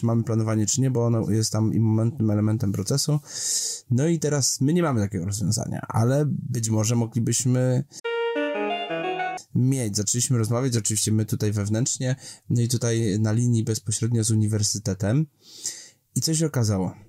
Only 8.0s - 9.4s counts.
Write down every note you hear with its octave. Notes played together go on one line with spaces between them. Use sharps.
A#4
D4
G#3
F5
E3
F#4
F#5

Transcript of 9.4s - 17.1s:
mieć. Zaczęliśmy rozmawiać, oczywiście my tutaj wewnętrznie, no i tutaj na linii bezpośrednio z uniwersytetem. I co się okazało?